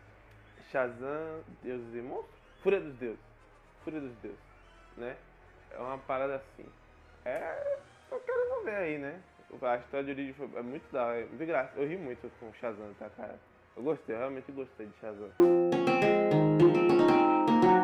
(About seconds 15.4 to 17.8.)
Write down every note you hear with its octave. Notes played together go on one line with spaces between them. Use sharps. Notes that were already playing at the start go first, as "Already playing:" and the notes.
Already playing: F3 C4
C#4
C4
G#3
D#3
F3
C4
C#4
D#4
C4
A#3
F#3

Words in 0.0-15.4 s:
Shazam, Deuses e Monstros? Fúria dos Deuses. Fúria dos Deuses, né? É uma parada assim. É. Eu quero ver aí, né? A história de origem foi é muito da hora. graça. Eu ri muito com o Shazam, tá, cara? Eu gostei, eu realmente gostei de Shazam.